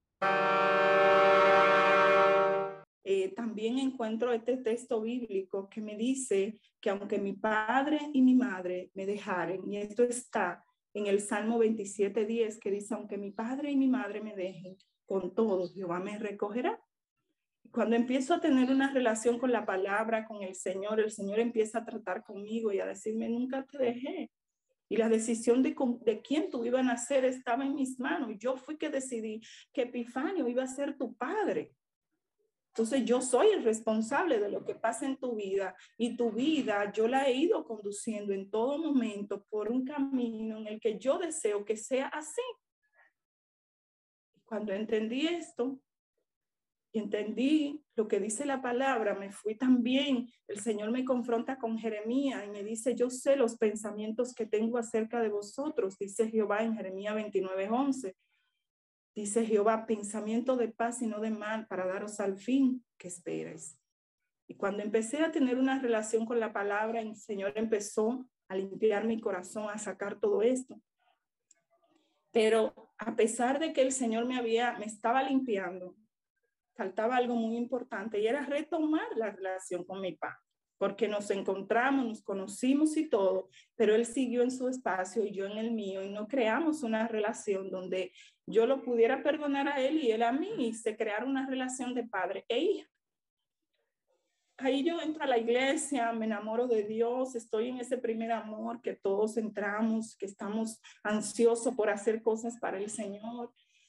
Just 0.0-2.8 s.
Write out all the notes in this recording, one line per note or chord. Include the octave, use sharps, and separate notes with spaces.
D#3 F#3 G3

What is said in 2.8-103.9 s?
eh, también encuentro este texto bíblico que me dice que aunque mi padre y mi madre me dejaren, y esto está en el Salmo 27.10, que dice, aunque mi padre y mi madre me dejen, con todo Jehová me recogerá cuando empiezo a tener una relación con la palabra, con el Señor, el Señor empieza a tratar conmigo y a decirme, nunca te dejé. Y la decisión de, de quién tú ibas a nacer estaba en mis manos. Yo fui que decidí que Epifanio iba a ser tu padre. Entonces yo soy el responsable de lo que pasa en tu vida y tu vida yo la he ido conduciendo en todo momento por un camino en el que yo deseo que sea así. Cuando entendí esto, y entendí lo que dice la palabra, me fui también, el Señor me confronta con Jeremías y me dice, yo sé los pensamientos que tengo acerca de vosotros, dice Jehová en Jeremías 29, 11. Dice Jehová, pensamiento de paz y no de mal para daros al fin que esperes. Y cuando empecé a tener una relación con la palabra, el Señor empezó a limpiar mi corazón, a sacar todo esto. Pero a pesar de que el Señor me había, me estaba limpiando, faltaba algo muy importante y era retomar la relación con mi padre, porque nos encontramos, nos conocimos y todo, pero él siguió en su espacio y yo en el mío y no creamos una relación donde yo lo pudiera perdonar a él y él a mí y se creara una relación de padre e hija ahí yo entro a la iglesia, me enamoro de Dios, estoy en ese primer amor que todos entramos, que estamos ansiosos por hacer cosas para el Señor.